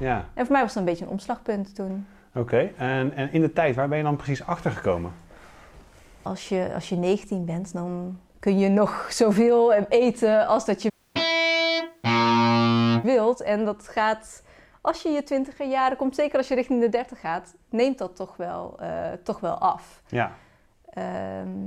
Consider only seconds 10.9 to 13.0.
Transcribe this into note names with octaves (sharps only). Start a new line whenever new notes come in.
E4
A#2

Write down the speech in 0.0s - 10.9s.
Ja, En voor mij was dat een beetje een omslagpunt toen. oké. En, en in de tijd, waar ben je dan precies achter gekomen? Als je, als je 19 bent, dan kun je nog zoveel eten als dat je